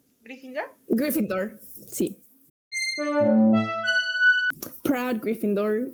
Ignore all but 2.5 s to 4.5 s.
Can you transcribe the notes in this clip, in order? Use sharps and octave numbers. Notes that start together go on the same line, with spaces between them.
C7
D4
A2
E5
F#6